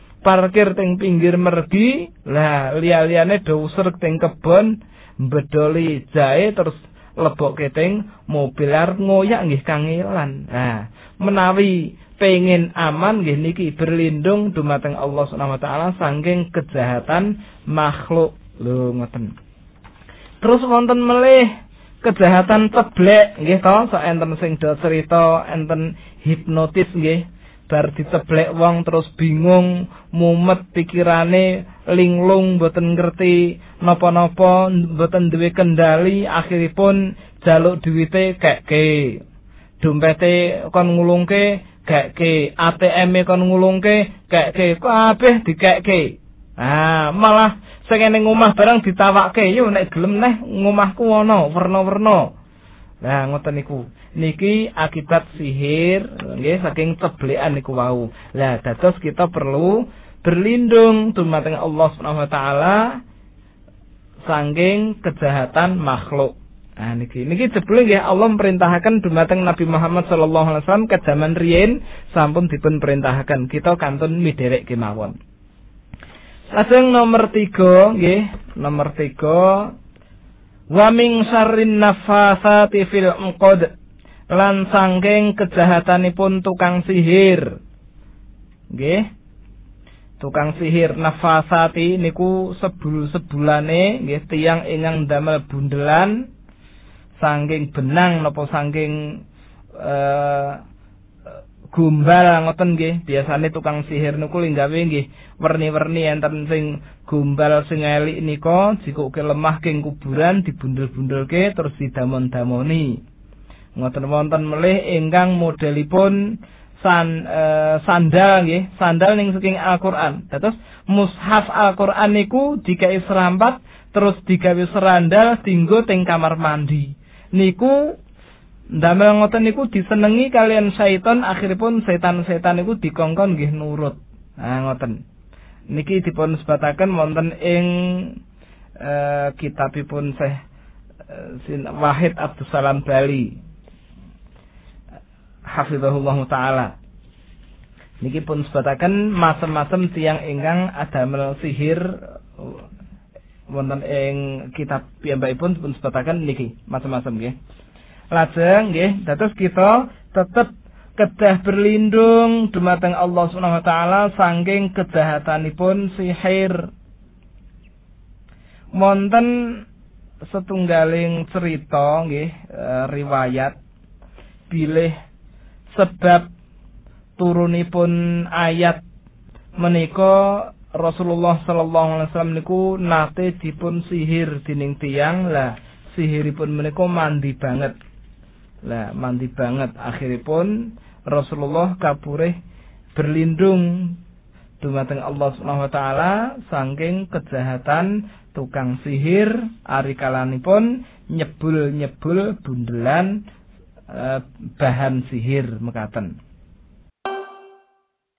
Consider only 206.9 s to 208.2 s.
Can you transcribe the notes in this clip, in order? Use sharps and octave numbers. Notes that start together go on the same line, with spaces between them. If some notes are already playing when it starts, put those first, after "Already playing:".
G4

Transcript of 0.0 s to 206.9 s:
parkir teng pinggir mergi lah liya-liyane do usur teng kebon bedoli jahe terus lebok keteng mobil arep ngoyak nggih kangelan. Nah menawi pengen aman nggih niki berlindung dumateng Allah Subhanahu wa taala saking kejahatan makhluk. Lho ngoten Terus wonten melih kejahatan teblek nggih to, sok enten sing do cerita enten hipnotis nggih. Bar diteblek wong terus bingung, mumet pikirane, linglung boten ngerti napa-napa, boten duwe kendali, akhiripun jaluk duwite kekke. Dompete kon ngulungke kekke, ATM-e kon ngulungke kekke, kabeh dikekke. Ah, malah sing ning omah barang ditawakke yo nek gelem neh ngomahku ana werna-werna. Nah ngoten niku. Niki akibat sihir nggih saking ceblekan niku wau. Lah dados kita perlu berlindung dumateng Allah Subhanahu wa taala saking kejahatan makhluk. Nah niki. Niki jebule nggih Allah memerintahkan dumateng Nabi Muhammad sallallahu alaihi wasallam ke zaman riyin sampun dipun perintahaken kita kantun miderek kemawon. Lajeng nomor tiga, nggih, nomor tiga. Wa min syarrin nafasati fil uqad. Lan sangking kejahatanipun tukang sihir. Nggih. Tukang sihir nafasati niku sebul-sebulane nggih tiyang ingkang damel bundelan saking benang napa saking uh, gombal ngoten nggih. Biasane tukang sihir niku linggawe nggih werni-werni enten sing gombal sing elik nika jikuke lemah king kuburan dibundel-bundelke terus didamon-damoni. Ngoten wonten melih ingkang modelipun san e, sandal nggih sandal ning saking Al-Qur'an. Dados mushaf Al-Qur'an niku dikai serampat terus digawe serandal dinggo teng kamar mandi. Niku ndamel ngoten niku disenengi kalian syaiton akhiripun setan-setan niku dikongkon nggih nurut. Nah ngoten. Niki dipun sebataken wonten ing uh, kitabipun Syekh uh, Wahid Abdus Salam Bali. Hafizahullah taala. Niki pun sebataken macam-macam tiang ingkang adamel sihir wonten ing kitab piyambakipun pun sebataken niki macam-macam nggih lajeng nggih dados kita tetep kedah berlindung dumateng Allah Subhanahu wa taala saking kejahatanipun sihir. Wonten setunggaling cerita nggih e, riwayat bilih sebab turunipun ayat menika Rasulullah sallallahu alaihi wasallam niku nate dipun sihir dening tiyang. Lah sihiripun menika mandi banget lah mandi banget akhiripun Rasulullah kapureh berlindung dumateng Allah Subhanahu wa taala saking kejahatan tukang sihir ari kalanipun nyebul-nyebul bundelan Eh, bahan sihir mekaten.